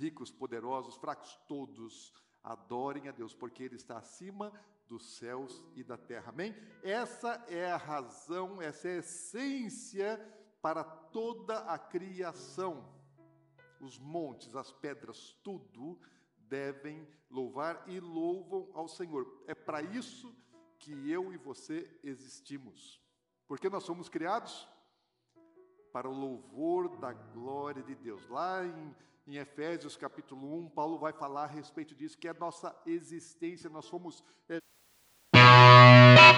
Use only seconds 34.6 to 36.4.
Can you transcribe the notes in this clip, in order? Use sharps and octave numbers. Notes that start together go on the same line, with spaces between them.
B2
D#5 B5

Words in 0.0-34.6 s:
ricos, poderosos, fracos, todos, adorem a Deus, porque Ele está acima dos céus e da terra. Amém? Essa é a razão, essa é a essência para toda a criação. Os montes, as pedras, tudo devem louvar e louvam ao Senhor. É para isso que eu e você existimos. Porque nós somos criados para o louvor da glória de Deus. Lá em em Efésios capítulo 1, Paulo vai falar a respeito disso, que é a nossa existência, nós fomos é,